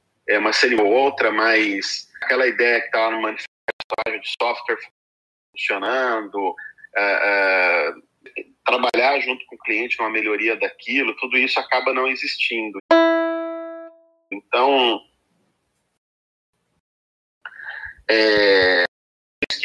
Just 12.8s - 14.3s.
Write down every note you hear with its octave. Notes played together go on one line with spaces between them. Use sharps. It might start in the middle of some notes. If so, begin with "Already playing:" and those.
E4